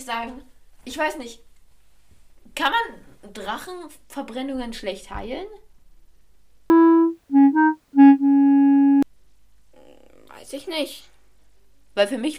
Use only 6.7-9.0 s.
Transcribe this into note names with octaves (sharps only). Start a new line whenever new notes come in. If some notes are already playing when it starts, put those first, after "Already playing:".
Already playing: E4
C#4
D#4
C#4
C#4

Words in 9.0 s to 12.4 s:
Weiß ich nicht. Weil für mich